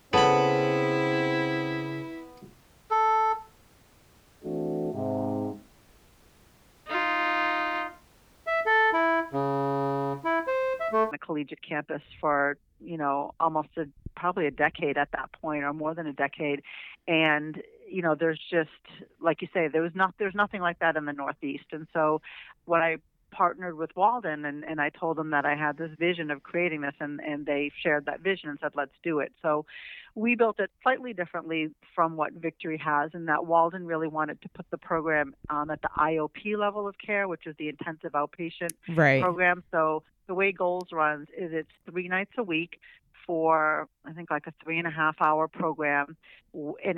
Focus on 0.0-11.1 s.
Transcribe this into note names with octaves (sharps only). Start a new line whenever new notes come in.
C#3 B3 C4 E4 A4 B5
A4
E3 A3 C4 D4 F#4 A4
G#2 C3
D#4 F4
E5
A4
E4
C#3
E4
C5
E5
A3